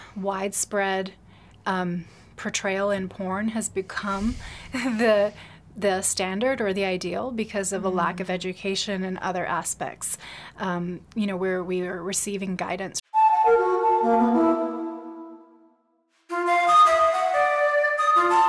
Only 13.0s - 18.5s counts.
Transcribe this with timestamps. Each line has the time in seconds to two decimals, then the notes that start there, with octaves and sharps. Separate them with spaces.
13.14 A5
13.30 F#5
13.45 A#4
13.57 F#4
13.82 A5
14.01 A#3
14.18 B3
14.33 E4
16.30 F4
16.46 F5
16.68 D#6
16.86 E5
17.13 F#5
17.33 D5
17.98 D#6
18.16 F4
18.30 A5